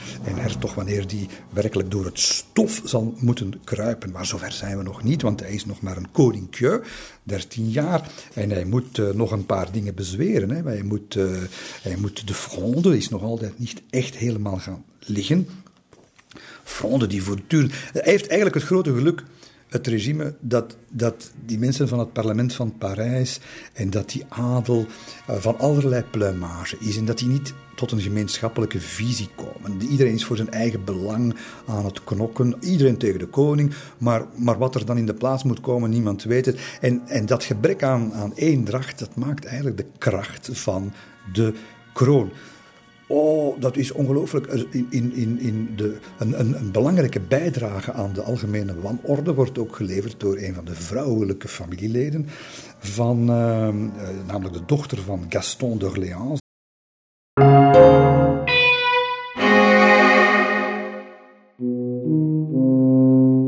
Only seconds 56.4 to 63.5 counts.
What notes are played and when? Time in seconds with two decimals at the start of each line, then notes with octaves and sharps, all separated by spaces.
57.37 C#3 F5
57.74 D#2 C5
58.49 B4
59.36 G#3 C4 F#4 G#4 D#5
61.60 B2
62.05 D#3
62.52 C3